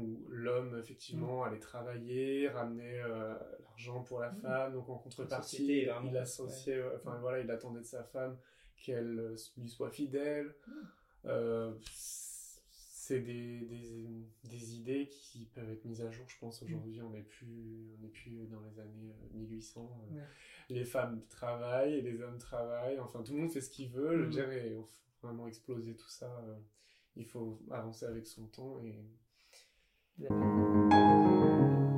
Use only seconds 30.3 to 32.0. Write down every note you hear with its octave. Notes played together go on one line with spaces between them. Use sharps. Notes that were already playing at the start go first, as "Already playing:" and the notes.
Already playing: G#2 D#3
G#2
G#2
G#2
G#2 G#5
D#3
F#3
D#3
C#3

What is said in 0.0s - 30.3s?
où l'homme, effectivement, allait travailler, ramenait euh, l'argent pour la Mm. femme, donc en contrepartie, il associait, enfin Ouais. voilà, il attendait de sa femme qu'elle euh, lui soit fidèle. Mm. Euh, c'est des, des, des idées qui peuvent être mises à jour, je pense. Aujourd'hui, on n'est plus, on n'est plus dans les années euh, 1800. euh, Ouais. Les femmes travaillent et les hommes travaillent. Enfin, tout le monde fait ce qu'il veut. Je dire, et faut vraiment exploser tout ça. Il faut avancer avec son temps. Et La